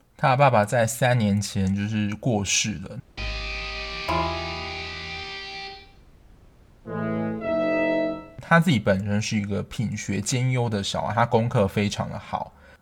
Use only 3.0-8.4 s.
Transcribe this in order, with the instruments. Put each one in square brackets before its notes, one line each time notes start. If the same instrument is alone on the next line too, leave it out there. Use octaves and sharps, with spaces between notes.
[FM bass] G#1 [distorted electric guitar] G4 D#5
[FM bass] E2 [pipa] E4 F4 G#4
[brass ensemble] A2 E3 G#3
F#1 D#4 E5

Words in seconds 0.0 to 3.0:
他的爸爸在三年前就是过世了。